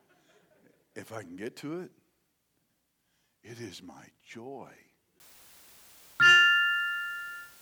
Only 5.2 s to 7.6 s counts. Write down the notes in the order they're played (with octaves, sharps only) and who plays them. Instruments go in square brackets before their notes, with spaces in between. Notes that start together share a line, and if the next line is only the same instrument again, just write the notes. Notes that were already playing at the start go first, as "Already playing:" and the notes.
[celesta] F6 A6 F7